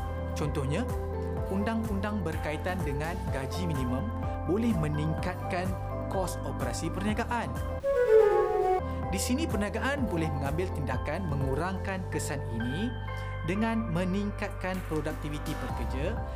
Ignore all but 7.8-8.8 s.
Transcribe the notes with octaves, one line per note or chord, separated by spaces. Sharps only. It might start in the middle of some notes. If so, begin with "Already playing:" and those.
C#5
B4
A4
G#4
F#4
F#4